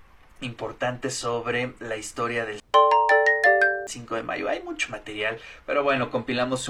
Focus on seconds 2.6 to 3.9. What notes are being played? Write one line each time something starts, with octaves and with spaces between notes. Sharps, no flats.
A4 D5 G5 C6
A#5
A4 D5 G5 A6
A#6
G4 D5 F5 A6
G6